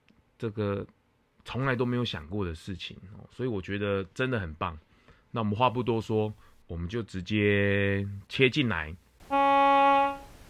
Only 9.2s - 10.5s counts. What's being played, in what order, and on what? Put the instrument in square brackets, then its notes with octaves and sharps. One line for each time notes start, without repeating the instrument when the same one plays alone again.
[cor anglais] C#4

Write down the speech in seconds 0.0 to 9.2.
这个从来都没有想过的事情哦，所以我觉得真的很棒。那我们话不多说，我们就直接切进来。